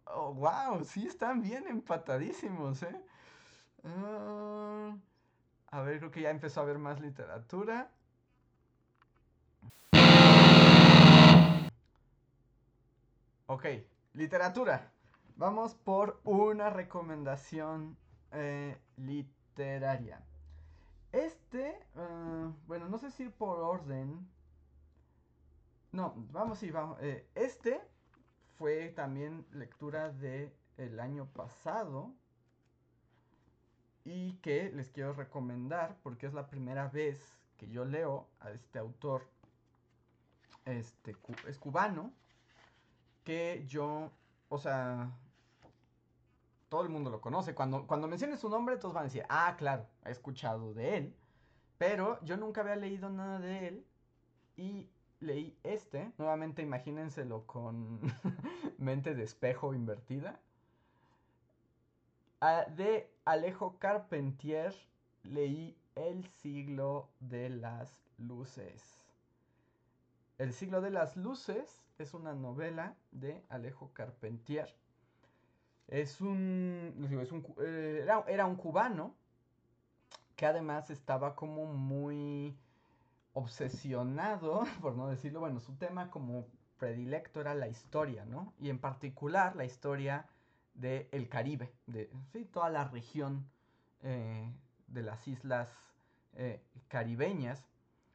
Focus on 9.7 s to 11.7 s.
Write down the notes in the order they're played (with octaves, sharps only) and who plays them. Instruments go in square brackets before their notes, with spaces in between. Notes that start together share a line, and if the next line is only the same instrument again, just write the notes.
[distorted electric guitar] D#2 F3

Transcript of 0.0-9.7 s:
Oh, wow, sí están bien empatadísimos, ¿eh? Ah, a ver, creo que ya empezó a haber más literatura.